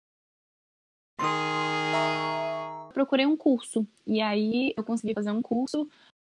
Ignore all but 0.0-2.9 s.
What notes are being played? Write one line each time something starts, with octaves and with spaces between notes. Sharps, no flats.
D#3 G#4 C6 D#6
E5 A#5 C#6